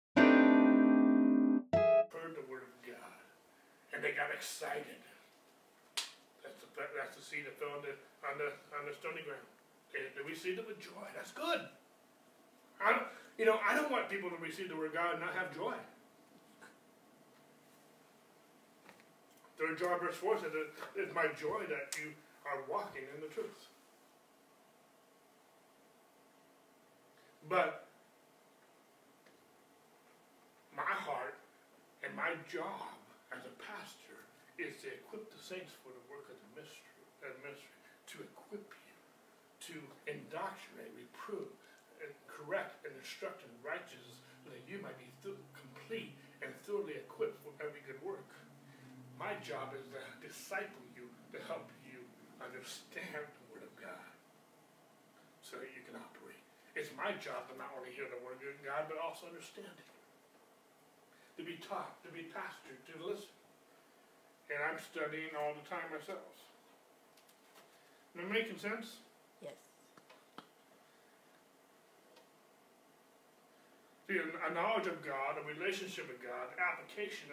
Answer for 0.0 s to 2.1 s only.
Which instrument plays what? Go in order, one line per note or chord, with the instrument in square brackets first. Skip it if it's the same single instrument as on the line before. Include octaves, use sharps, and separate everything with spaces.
[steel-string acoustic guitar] A3 C4 D4 D#4 G4 B4
G#4 E5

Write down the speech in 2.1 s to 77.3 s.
heard the word of God, and they got excited. That's the, that's the seed that fell on the, on the, on the stony ground. They, they received it with joy. That's good. I don't, you know, I don't want people to receive the word of God and not have joy. Third John verse 4 says, It's my joy that you are walking in the truth. But my heart and my job as a pastor is to equip the saints for the work of the ministry, uh, ministry to equip you, to indoctrinate, reprove, and correct, and instruct in righteousness, that you might be complete and thoroughly equipped for every good work. My job is to disciple you, to help you understand the Word of God, so that you can operate. It's my job to not only hear the Word of God, but also understand it to be taught, to be pastored, to listen. And I'm studying all the time myself. Am I making sense? See, a knowledge of God, a relationship with God, application